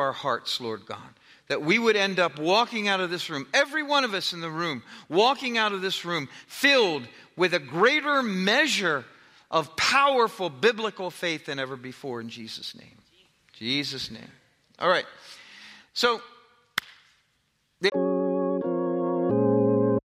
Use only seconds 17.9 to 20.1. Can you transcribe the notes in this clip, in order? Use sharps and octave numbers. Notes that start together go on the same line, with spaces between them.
F#3 C#4 G#4 C#5
F3 C4 F4 A#4 C#5
A#2 G#3 C#4 G#4 C5